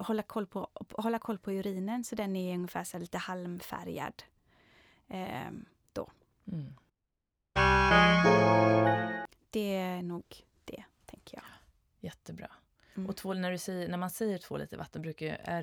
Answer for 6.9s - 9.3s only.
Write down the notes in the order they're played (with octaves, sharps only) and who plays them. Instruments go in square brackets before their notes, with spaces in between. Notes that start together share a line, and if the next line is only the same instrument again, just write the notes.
[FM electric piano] C2 F#6 [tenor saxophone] G3 [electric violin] G#5 C#6
[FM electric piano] F3 [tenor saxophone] G#3
[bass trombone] A2 [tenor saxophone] F3 [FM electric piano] E4 G#4 A#5
[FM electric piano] G#5 F#6 A#6